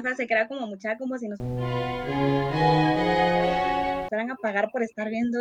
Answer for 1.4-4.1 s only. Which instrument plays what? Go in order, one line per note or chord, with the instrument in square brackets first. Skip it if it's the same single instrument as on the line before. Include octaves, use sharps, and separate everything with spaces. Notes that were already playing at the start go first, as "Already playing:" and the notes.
Already playing: [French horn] B2
[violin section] F4 B4 F#5
[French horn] C#3 [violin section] C#4 F4 G#4
[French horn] D#3 [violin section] F#4 B4 D#5 G#5
[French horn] F3 [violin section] G#4 D#5 F#5
[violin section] C#4 F#4 C#5 F#5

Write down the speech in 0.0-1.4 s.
frase que era como mucha, como si nos